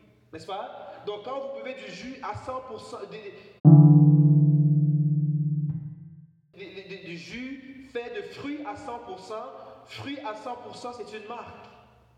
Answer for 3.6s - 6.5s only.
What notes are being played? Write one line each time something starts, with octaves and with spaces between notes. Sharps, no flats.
D3 E3